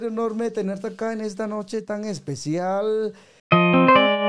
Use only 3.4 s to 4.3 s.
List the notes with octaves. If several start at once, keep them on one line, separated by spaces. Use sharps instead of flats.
F3 D#5
C4
C5
G#3 D5